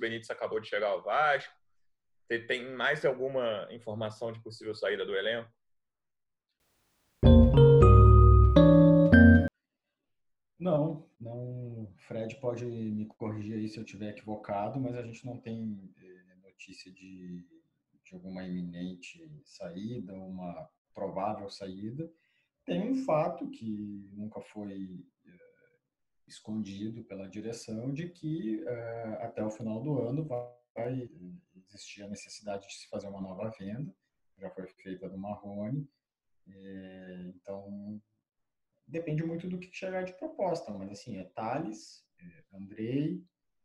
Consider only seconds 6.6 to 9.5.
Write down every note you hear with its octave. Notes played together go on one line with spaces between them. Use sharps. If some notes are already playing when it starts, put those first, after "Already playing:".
A1 E2 C3 A#3 C5
C#3 A#4
C2 G#2 F#4 D#6
E3 D4 C#5 D5
F2 A#3 C4 G6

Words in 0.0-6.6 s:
O Benítez acabou de chegar ao Vasco. Tem mais alguma informação de possível saída do elenco?